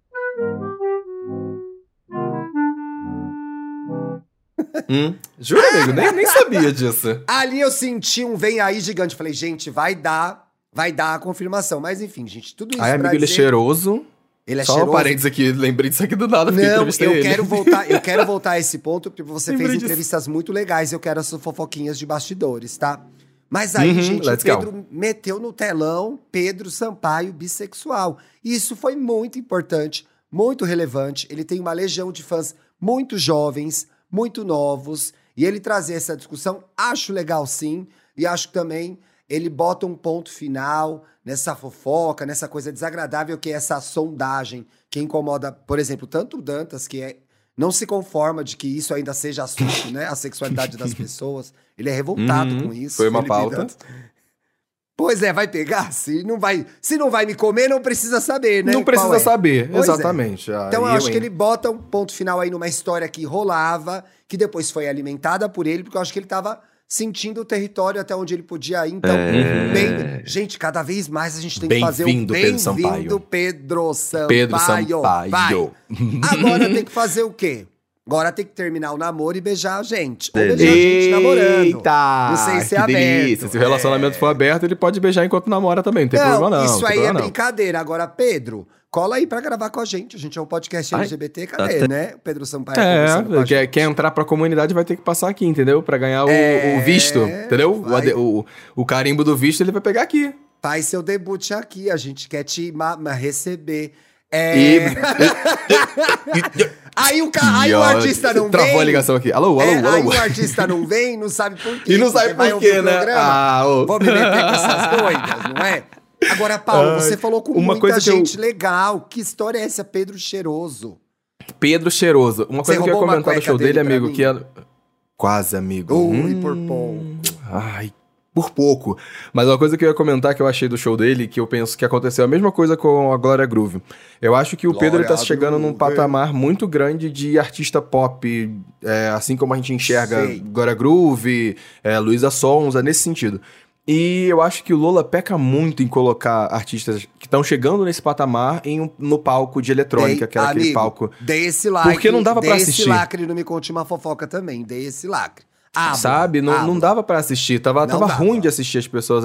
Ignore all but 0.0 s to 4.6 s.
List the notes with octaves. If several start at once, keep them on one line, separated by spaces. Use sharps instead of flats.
B4
G#2 E3 G#3 B3 A#4
G4
G4
F#4
G#2 E3 G#3 C4
C3 D#3 G#3 B3 F4
E4
D4
D4
F2 D3 F#3 B3
C3 E3 G#3 C4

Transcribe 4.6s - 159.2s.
Hum? Juro, amigo, nem, nem sabia disso. Ali eu senti um vem aí gigante. Falei, gente, vai dar, vai dar a confirmação. Mas enfim, gente, tudo isso Aí, amigo, ele é dizer... cheiroso. Ele é Só cheiroso. um parênteses aqui, lembrei disso aqui do nada, Não, eu ele. quero voltar, eu quero voltar a esse ponto, porque você Lembrei fez disso. entrevistas muito legais, eu quero as fofoquinhas de bastidores, tá? Mas aí, Uhum, gente, o let's go. Pedro meteu no telão Pedro Sampaio bissexual. E isso foi muito importante, muito relevante. Ele tem uma legião de fãs muito jovens, muito novos, e ele trazer essa discussão, acho legal sim, e acho que também ele bota um ponto final nessa fofoca, nessa coisa desagradável que é essa sondagem que incomoda, por exemplo, tanto o Dantas, que é, não se conforma de que isso ainda seja assunto, né? A sexualidade das pessoas. Ele é revoltado Uhum, com isso. foi uma Felipe pauta. Dantas. Pois é, vai pegar? Se não vai, se não vai me comer, não precisa saber, né? Não precisa é. saber, Pois é. exatamente. Então eu Aí acho que ele bota um ponto final aí numa história que rolava, que depois foi alimentada por ele, porque eu acho que ele tava sentindo o território até onde ele podia ir. Então, É. bem, gente, cada vez mais a gente tem que fazer o Bem-vindo, Pedro Sampaio. bem-vindo Pedro Sampaio. Pedro Sampaio. Agora tem que fazer o quê? Agora tem que terminar o namoro e beijar a gente. Ou beijar a gente namorando. Eita! Não sei se é delícia. aberto. Se o relacionamento for aberto, ele pode beijar enquanto namora também. Não tem problema não. Isso não tem aí é problema não. brincadeira. Agora, Pedro, cola aí pra gravar com a gente. A gente é um podcast Ai, LGBT, cadê, até- né? Pedro Sampaio a É, quer, quer entrar pra comunidade vai ter que passar aqui, entendeu? Pra ganhar o, É, o visto, entendeu? O, o, o carimbo do visto ele vai pegar aqui. Faz seu debut aqui, a gente quer te receber. É... E- aí o, ca... aí o artista não Travou vem. a ligação aqui. Alô, alô, É, alô. aí o artista não vem, não sabe por quê. E não sabe por quê, né? programa. Ah, ô. Vou me meter com essas doidas, não é? Agora, Paulo, você falou com uma muita que eu- gente legal. Que história é essa, Pedro Cheiroso? Pedro Cheiroso. Uma coisa que eu ia comentar do cueca show dele, dele amigo, mim? que é... Quase, amigo. Ui, Hum. por pouco. Ai, por pouco. Mas uma coisa que eu ia comentar que eu achei do show dele, que eu penso que aconteceu a mesma coisa com a Glória Groove. Eu acho que o Pedro ele tá Glória chegando num patamar muito grande de artista pop, é, assim como a gente enxerga Sei. Glória Groove, é, Luísa Sonza, nesse sentido. E eu acho que o Lola peca muito em colocar artistas que estão chegando nesse patamar em um- no palco de eletrônica, Dei- que era aquele amigo, palco. Dei esse lacre. Porque não dava pra dei assistir. esse lacre, não me conte uma fofoca também. Dei esse lacre. Abra, Sabe? Não, não dava pra assistir. Tava, Não tava dava. ruim de assistir as pessoas